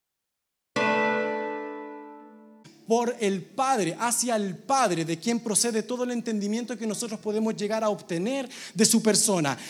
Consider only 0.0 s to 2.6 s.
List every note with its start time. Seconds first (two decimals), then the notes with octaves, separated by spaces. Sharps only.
0.76 A3 D4 B4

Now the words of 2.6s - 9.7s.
por el Padre, hacia el Padre, de quien procede todo el entendimiento que nosotros podemos llegar a obtener de su persona.